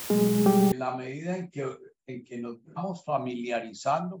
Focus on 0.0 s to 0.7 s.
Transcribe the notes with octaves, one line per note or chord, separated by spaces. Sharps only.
B2 F#3 G#3 A3 G#4
G3 G4